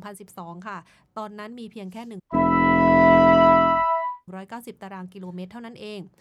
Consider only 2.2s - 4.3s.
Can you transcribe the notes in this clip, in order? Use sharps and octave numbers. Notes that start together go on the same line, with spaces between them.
F1 E5 B5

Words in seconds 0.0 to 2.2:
2012 ค่ะ ตอนนั้นมีเพียงแค่